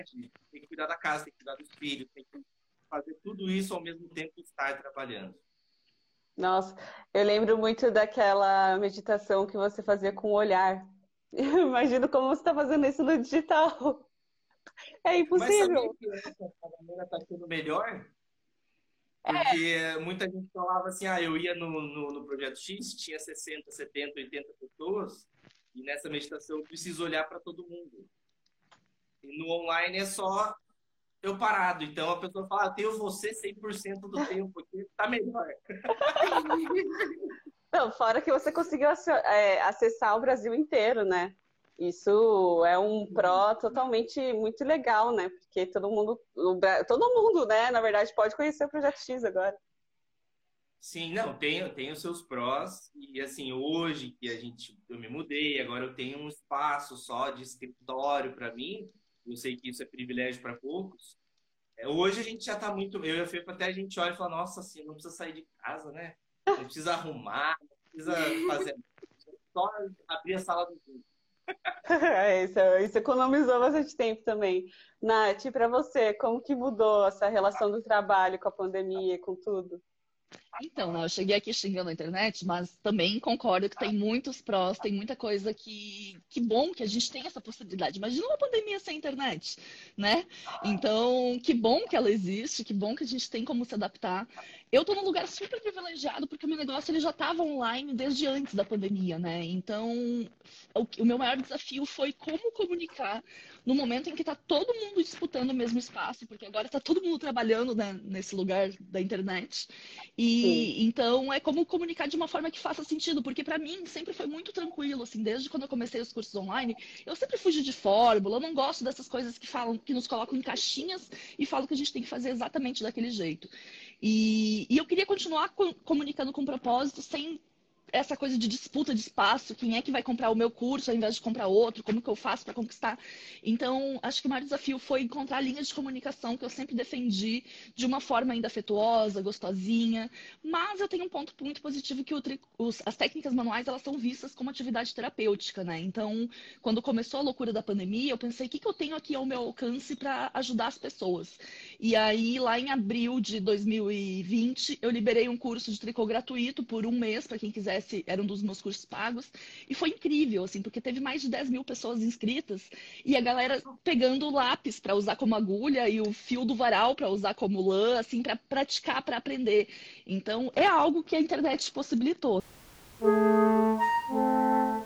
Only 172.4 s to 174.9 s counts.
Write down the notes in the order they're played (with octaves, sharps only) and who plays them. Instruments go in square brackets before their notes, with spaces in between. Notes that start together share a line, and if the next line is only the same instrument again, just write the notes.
[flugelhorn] A3 [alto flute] G#4
[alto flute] A#5
[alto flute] A3 [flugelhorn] C4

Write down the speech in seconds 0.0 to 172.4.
de ter que cuidar da casa, ter que cuidar dos filhos, ter que fazer tudo isso ao mesmo tempo que estar trabalhando. Nossa, eu lembro muito daquela meditação que você fazia com o olhar. Imagino como você está fazendo isso no digital. É impossível. Mas sabia que essa maneira está sendo melhor? É. Porque é. muita gente falava assim, ah, eu ia no, no, no, Projeto X, tinha 60, 70, 80 pessoas, e nessa meditação eu preciso olhar para todo mundo. E no online é só eu parado. Então a pessoa fala, ah, tenho você 100% do tempo, porque tá melhor. Não, fora que você conseguiu é, acessar o Brasil inteiro, né? Isso é um pró totalmente muito legal, né? Porque todo mundo, todo mundo, né, na verdade, pode conhecer o Projeto X agora. Sim, não, tem, tem os seus prós. E assim, hoje que a gente, eu me mudei, agora eu tenho um espaço só de escritório para mim eu sei que isso é privilégio para poucos. É, hoje a gente já está muito. Eu e a Fepa até a gente olha e fala: nossa, assim, não precisa sair de casa, né? Não precisa arrumar, não precisa fazer. Só abrir a sala do Zoom. É, isso, isso economizou bastante tempo também. Nath, para você, como que mudou essa relação do trabalho com a pandemia, com tudo? Então, né, eu cheguei aqui xingando a internet, mas também concordo que tem muitos prós, tem muita coisa que. Que bom que a gente tem essa possibilidade. Imagina uma pandemia sem internet, né? Então, que bom que ela existe, que bom que a gente tem como se adaptar. Eu tô num lugar super privilegiado, porque o meu negócio ele já estava online desde antes da pandemia, né? Então, o, o meu maior desafio foi como comunicar no momento em que está todo mundo disputando o mesmo espaço, porque agora está todo mundo trabalhando né, nesse lugar da internet. E Sim. então é como comunicar de uma forma que faça sentido, porque para mim sempre foi muito tranquilo, assim, desde quando eu comecei os cursos online, eu sempre fugi de fórmula, eu não gosto dessas coisas que falam, que nos colocam em caixinhas e falam que a gente tem que fazer exatamente daquele jeito. E, e eu queria continuar co comunicando com propósito sem essa coisa de disputa de espaço, quem é que vai comprar o meu curso ao invés de comprar outro, como que eu faço para conquistar. Então, acho que o maior desafio foi encontrar linhas de comunicação que eu sempre defendi de uma forma ainda afetuosa, gostosinha, mas eu tenho um ponto muito positivo que os, as técnicas manuais, elas são vistas como atividade terapêutica, né? Então, quando começou a loucura da pandemia, eu pensei, o que, que eu tenho aqui ao meu alcance para ajudar as pessoas? E aí, lá em abril de 2020, eu liberei um curso de tricô gratuito por um mês, para quem quiser era um dos meus cursos pagos. E foi incrível, assim, porque teve mais de 10 mil pessoas inscritas e a galera pegando o lápis para usar como agulha e o fio do varal para usar como lã, assim, para praticar, para aprender. Então, é algo que a internet possibilitou,